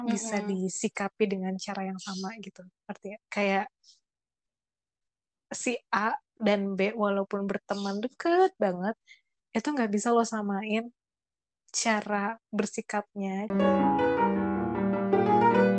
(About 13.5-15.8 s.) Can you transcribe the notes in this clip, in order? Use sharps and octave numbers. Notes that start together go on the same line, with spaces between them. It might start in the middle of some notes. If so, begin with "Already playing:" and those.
Already playing: G3
E2 C#5
C#3
E2 B4
G3 A#4
E2
A#2
G3
G3
A#2 G4
G#4
A#2
A#4
G3 B4